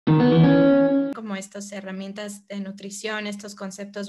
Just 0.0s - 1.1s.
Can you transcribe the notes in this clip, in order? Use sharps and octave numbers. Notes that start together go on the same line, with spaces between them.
D#3
B3
E3
C#4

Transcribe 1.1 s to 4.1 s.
como estas herramientas de nutrición, estos conceptos